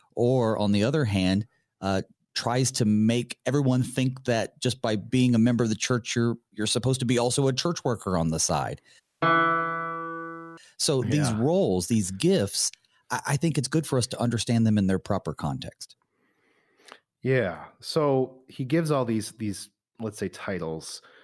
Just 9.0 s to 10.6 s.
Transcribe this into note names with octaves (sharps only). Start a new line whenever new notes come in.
E3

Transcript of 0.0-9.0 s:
or, on the other hand, uh, tries to make everyone think that just by being a member of the church, you're you're supposed to be also a church worker on the side.